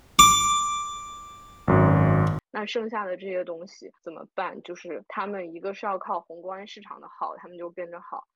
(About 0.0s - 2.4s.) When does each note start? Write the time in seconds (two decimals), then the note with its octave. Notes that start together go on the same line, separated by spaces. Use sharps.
0.19 D6
1.68 G#1 F#2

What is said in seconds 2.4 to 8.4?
那剩下的这些东西怎么办？就是他们一个是要靠宏观市场的好，他们就变得好；